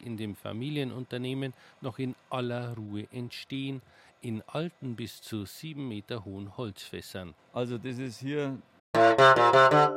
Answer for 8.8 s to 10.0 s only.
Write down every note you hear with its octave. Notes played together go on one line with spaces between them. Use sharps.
A2
C3
A#2
C3
D3